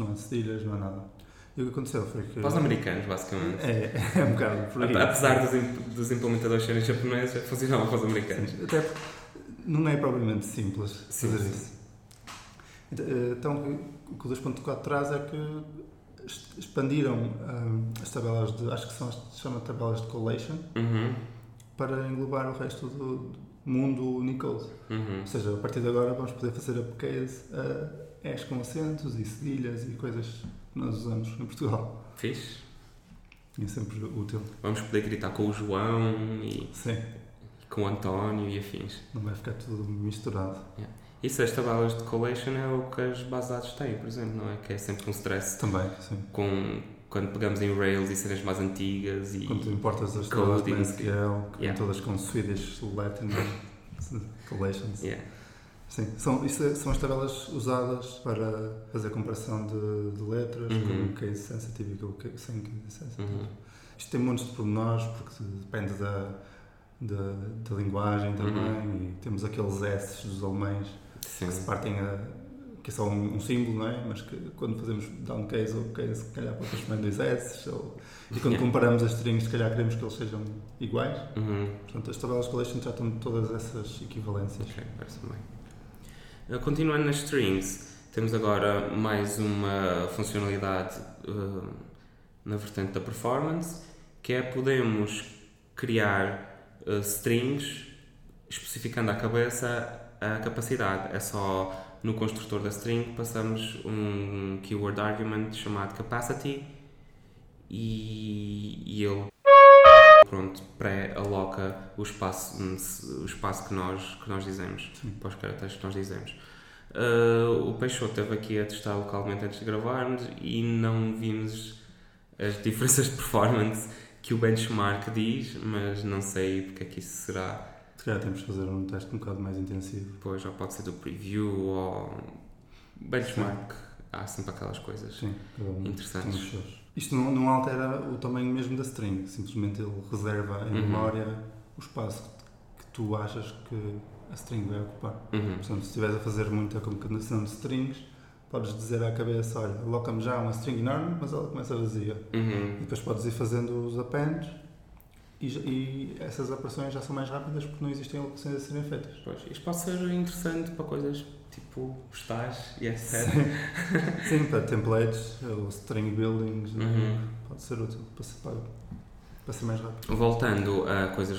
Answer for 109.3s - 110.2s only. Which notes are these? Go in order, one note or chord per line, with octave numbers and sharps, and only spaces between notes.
C#5
D#5